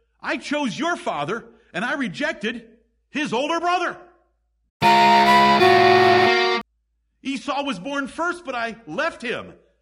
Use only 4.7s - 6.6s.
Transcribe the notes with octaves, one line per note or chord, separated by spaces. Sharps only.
G#3 F4 A#5
B5
A2 F4 F#4
A#3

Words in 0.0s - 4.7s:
I chose your father and I rejected his older brother.